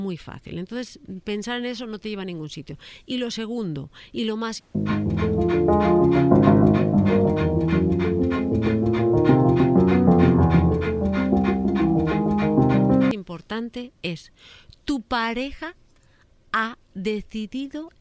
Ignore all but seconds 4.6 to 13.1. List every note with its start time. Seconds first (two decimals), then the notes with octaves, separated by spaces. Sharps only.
4.75 G#1
4.90 G#2
5.06 E2
5.22 A3
5.37 F3
5.53 D3
5.68 G#3
5.84 F3
6.00 C#3
6.16 C#3
6.31 G#1
6.47 G#1
6.62 G#1
6.78 G#1
6.93 G2
7.10 A#3
7.25 D#3
7.40 E2
7.56 E3
7.72 F#2
7.87 F3
8.04 A3
8.19 C4
8.35 G#3
8.51 A2
8.66 A2
8.82 A#2
8.98 A#2
9.13 D#3
9.29 C3
9.44 F3
9.60 C3
9.75 F#2
9.91 B3
10.07 F2
10.23 C3
10.38 E2
10.54 F1
10.70 A3
10.85 A3
11.01 G3
11.17 C4
11.32 C2
11.48 C2
11.64 C#2
11.80 E3
11.95 D#3
12.11 G#3
12.26 G#3
12.42 D#3
12.58 C3
12.73 G3
12.89 C4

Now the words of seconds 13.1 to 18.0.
importante es tu pareja ha decidido